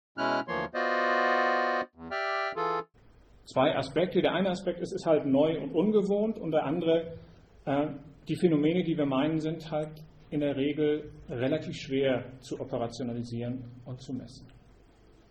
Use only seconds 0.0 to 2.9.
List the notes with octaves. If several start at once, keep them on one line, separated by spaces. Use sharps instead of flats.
B2 G#3 C#4 E4 F6 F#6
D2 E3 F3 A#3 C#5 C6
B3 F4 F#4 C5 D5 D#5
E2
G4 D5 E5 G5 F6
E3 F4 G#4 A4